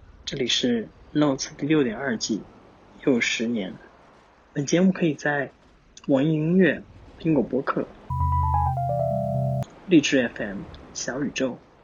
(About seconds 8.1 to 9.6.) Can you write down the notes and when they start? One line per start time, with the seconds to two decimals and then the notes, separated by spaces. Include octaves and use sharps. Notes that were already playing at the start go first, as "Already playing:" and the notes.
Already playing: E2 C3 B5
8.20 E2 B5
8.32 B5
8.43 C3 A5
8.54 G#5
8.66 C3 G5
8.77 F5
8.89 E3 D5
9.00 E5
9.11 G3
9.34 C3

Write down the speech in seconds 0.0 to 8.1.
这里是 Notes 第六点二季，又十年。本节目可以在网易音乐、苹果播客、